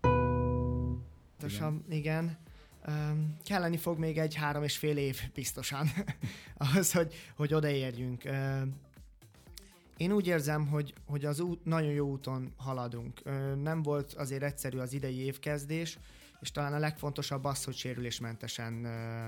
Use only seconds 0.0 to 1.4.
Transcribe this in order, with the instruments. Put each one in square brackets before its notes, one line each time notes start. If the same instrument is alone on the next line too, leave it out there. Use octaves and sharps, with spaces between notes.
[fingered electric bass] D#2 B2 [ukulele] B4